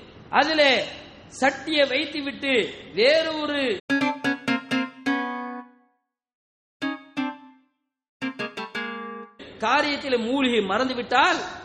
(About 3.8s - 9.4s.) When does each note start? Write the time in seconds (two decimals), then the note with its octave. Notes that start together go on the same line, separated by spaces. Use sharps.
3.90 C#4
4.01 C4 D4
4.24 B3 C#4
4.48 A#3 C4
4.71 A#3 C4
5.06 B3 C#4
6.82 C#4 D#4
7.17 C4 D4
8.22 A#3 C4
8.39 G#3 A#3
8.57 G3 A3
8.75 G#3 A#3